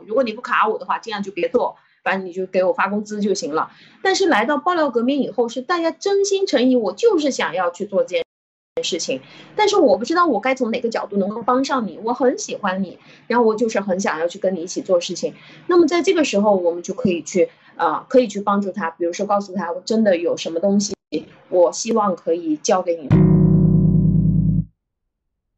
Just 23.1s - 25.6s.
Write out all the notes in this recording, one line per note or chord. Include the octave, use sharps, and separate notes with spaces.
A1 D#3 F#3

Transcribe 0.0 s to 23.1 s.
如果你不卡我的话，尽量就别做。反正你就给我发工资就行了。但是来到爆料革命以后，是大家真心诚意，我就是想要去做这件事情，但是我不知道我该从哪个角度能够帮上你。我很喜欢你，然后我就是很想要去跟你一起做事情。那么在这个时候，我们就可以去啊，可以去帮助他，比如说告诉他，我真的有什么东西，我希望可以教给你。